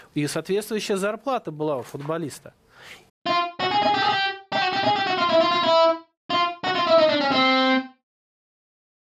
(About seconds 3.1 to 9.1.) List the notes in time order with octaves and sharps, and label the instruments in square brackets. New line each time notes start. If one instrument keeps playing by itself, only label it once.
[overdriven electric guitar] F4
F#4
G#4
G#4
G4
G#4
G4
G4
F#4
G4
G#4
G4
F#4
F4
E4
F4
F4
E4
F4
F#4
F4
E4
D#4
D4
C#4
C4